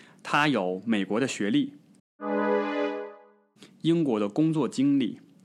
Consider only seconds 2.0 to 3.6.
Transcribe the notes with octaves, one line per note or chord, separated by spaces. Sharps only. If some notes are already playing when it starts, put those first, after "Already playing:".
G#3 D4 G#4 B4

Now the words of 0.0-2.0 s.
他有美国的学历，